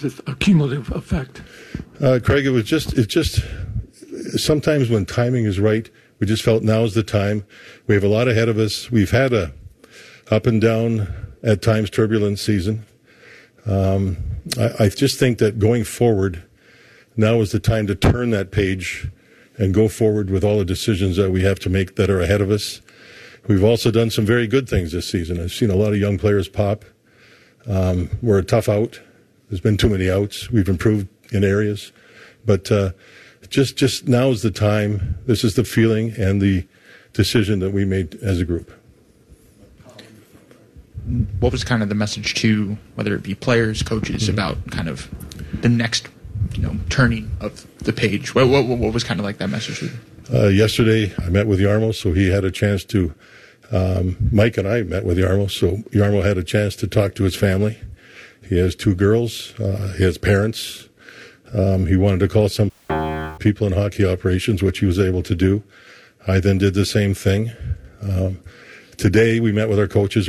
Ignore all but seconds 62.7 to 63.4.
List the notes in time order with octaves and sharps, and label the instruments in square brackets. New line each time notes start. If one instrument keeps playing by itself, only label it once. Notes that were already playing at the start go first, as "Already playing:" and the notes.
[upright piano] D#2